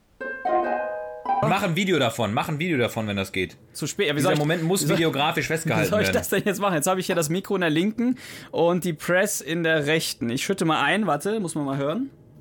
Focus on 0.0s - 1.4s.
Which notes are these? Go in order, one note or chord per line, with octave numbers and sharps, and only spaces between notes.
C5
F4 D#5 F#5
B4 C5 D#5 G#5
G5 B5